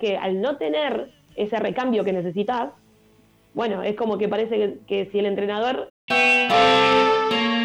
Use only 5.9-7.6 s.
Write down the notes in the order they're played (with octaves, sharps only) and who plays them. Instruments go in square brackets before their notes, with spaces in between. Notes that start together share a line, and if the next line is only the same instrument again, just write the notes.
[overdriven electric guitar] B3 [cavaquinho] E5 G5 C#6
[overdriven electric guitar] G3 C4 [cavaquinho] F4 D5 D6 [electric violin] A4
[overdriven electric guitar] A#3 [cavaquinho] C#5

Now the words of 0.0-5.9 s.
que al no tener ese recambio que necesitas, bueno, es como que parece que, si el entrenador